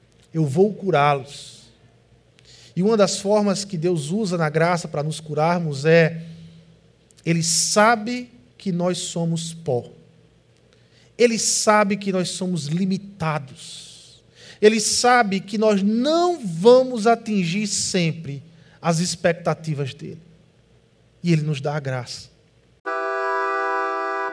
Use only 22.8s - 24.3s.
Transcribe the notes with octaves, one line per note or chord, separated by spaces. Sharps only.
E4 G4 B4